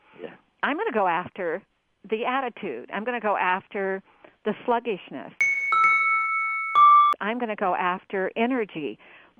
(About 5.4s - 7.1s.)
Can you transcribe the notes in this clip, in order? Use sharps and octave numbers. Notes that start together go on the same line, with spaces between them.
C#7
E6
C#7
D6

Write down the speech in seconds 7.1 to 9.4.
I'm going to go after energy.